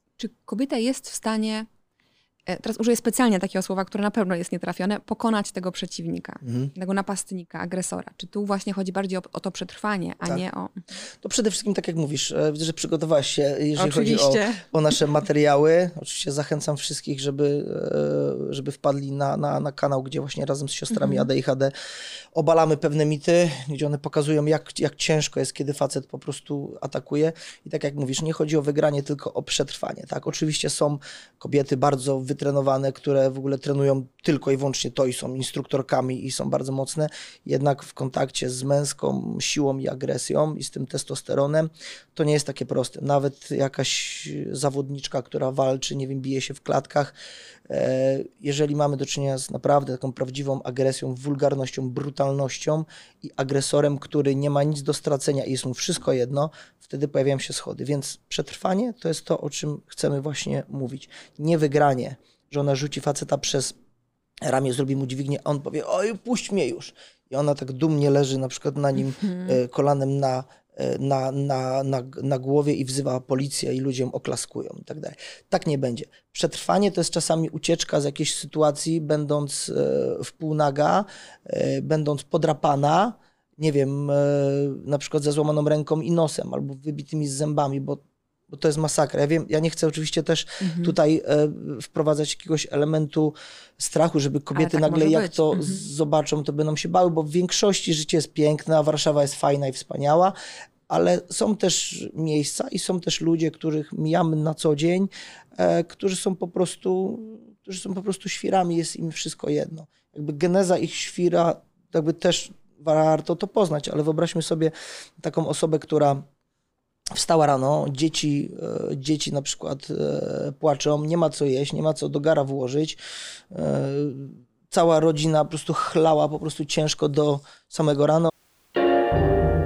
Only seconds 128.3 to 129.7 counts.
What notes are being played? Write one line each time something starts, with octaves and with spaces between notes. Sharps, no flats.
C#4 F4 A#4 D5 F5
G#1 E2 D3 G4
D#3